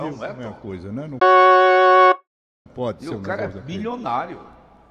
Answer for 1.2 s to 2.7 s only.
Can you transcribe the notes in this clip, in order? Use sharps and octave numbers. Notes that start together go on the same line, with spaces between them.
F#4 C#5